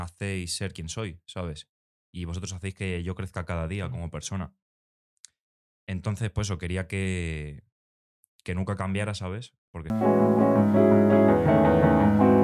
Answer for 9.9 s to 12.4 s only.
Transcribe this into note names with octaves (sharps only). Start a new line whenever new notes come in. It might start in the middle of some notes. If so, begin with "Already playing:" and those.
Already playing: A2
E3 G#3 C#4 F#4
A2
E3 G#3 C#4 F#4
G#2
F#3 C#4 E4 G#4
G#2
F#3 C#4 E4 G#4
E2
D#3 A3 C#4
E2
D#3 A3 C#4
G#2
E3 C4 F#4